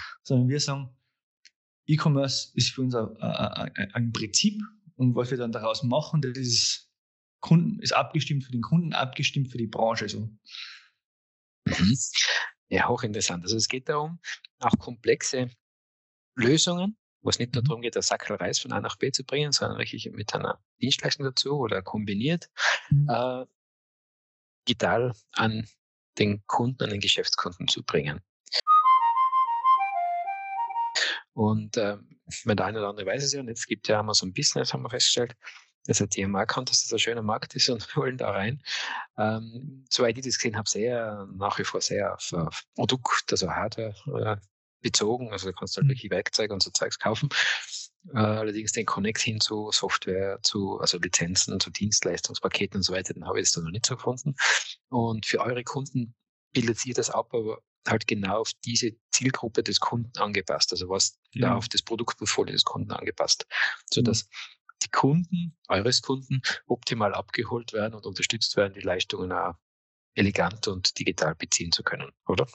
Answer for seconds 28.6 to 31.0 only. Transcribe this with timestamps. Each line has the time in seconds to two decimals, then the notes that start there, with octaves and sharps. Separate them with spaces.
28.67 D#6
28.83 C6
28.99 A#5
29.14 C6
29.31 C6
29.46 A#5
29.63 C6
29.78 G5
29.94 F5
30.25 G5
30.57 A#5
30.68 G5
30.73 A#5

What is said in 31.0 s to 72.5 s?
Und äh, wenn der eine oder andere weiß es ja, und jetzt gibt ja Amazon Business, haben wir festgestellt, dass er TMA kann, dass das ein schöner Markt ist und wollen da rein. Ähm, soweit ich das gesehen habe, sehr nach wie vor sehr auf, auf Produkt, also Hardware äh, bezogen. Also du kannst halt mhm. wirklich Werkzeuge und so Zeugs kaufen. Äh, allerdings den Connect hin zu Software, zu also Lizenzen, zu Dienstleistungspaketen und so weiter, den habe ich jetzt noch nicht so gefunden. Und für eure Kunden bildet ihr das ab, aber halt genau auf diese Zielgruppe des Kunden angepasst, also was ja. da auf das Produktportfolio des Kunden angepasst, so dass die Kunden, eures Kunden, optimal abgeholt werden und unterstützt werden, die Leistungen auch elegant und digital beziehen zu können, oder?